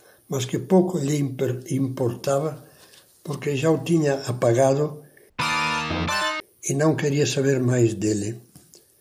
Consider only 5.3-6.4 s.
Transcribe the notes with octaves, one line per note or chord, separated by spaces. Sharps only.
D#3 A#3 B4 D5 A5 D#6 F6
F2 D#4
D5 D#5 G5 A5 C6 E6 F#6 A6
D#4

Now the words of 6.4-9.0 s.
e não queria saber mais dele.